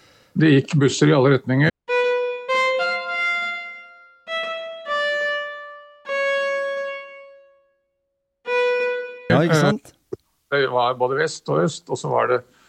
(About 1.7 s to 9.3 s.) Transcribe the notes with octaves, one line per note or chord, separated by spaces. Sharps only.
B4
C5
F5
F5
E5
D5
C#5
B4